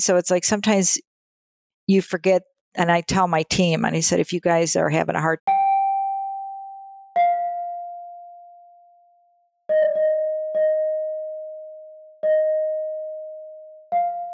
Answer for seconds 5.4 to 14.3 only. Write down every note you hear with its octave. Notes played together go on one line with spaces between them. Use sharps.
G5
F5
D#5
D5
D#5
D#5
D#5
F5